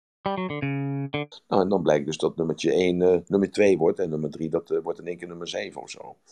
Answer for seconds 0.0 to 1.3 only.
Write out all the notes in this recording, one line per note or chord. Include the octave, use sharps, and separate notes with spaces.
G3
F#3
D3
C#3
D3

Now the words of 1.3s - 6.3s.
Nou, en dan blijkt dus dat nummertje 1 uh, nummer 2 wordt. En nummer 3, dat uh, wordt in één keer nummer 7 of zo.